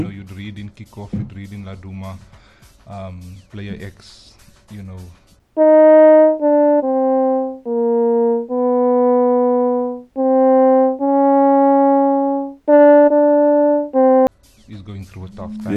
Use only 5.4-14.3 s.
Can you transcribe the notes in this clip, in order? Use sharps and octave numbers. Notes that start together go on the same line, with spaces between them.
D#4
D4
C4
A#3
B3
C4
C#4
D4
D4
C4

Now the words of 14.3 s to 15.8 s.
is going through a tough time.